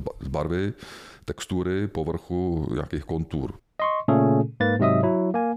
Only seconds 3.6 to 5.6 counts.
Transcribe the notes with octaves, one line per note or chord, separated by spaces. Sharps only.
D#5 C6 C#6
A#2 C#3 A3 C#4 G#4 A4
G#2 A#3 B4 A6
G#2 C3 F#3 D#5 E5 D#6
F#3 E4
A#3 G#5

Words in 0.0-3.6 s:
Z barvy, textury, povrchu, nějakých kontur.